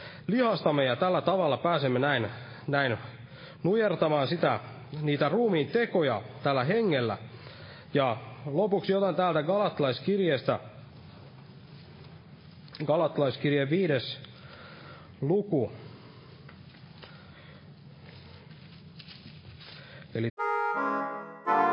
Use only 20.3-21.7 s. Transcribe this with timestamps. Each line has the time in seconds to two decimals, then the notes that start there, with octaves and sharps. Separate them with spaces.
20.38 G#4 A#4
20.74 E3 G#3 C#4
21.46 D3 G3 A#3 D4 F4 A4 B4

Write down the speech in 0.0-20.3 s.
lihastamme ja tällä tavalla pääsemme näin, näin nujertamaan sitä, niitä ruumiin tekoja tällä hengellä. Ja lopuksi otan täältä Galattalaiskirjeestä, Galattalaiskirjeen viides luku. Eli